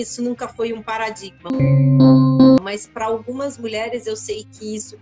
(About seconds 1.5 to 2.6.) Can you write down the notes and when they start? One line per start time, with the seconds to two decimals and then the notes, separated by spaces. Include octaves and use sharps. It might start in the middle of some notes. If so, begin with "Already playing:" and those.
Already playing: C4
1.60 C#3
2.00 C4
2.40 C4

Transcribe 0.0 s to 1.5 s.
isso nunca foi um paradigma,